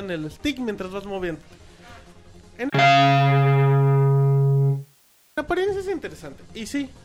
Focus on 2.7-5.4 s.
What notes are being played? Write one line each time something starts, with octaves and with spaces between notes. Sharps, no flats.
C#3 F5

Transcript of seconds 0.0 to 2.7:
en el stick mientras vas moviendo. En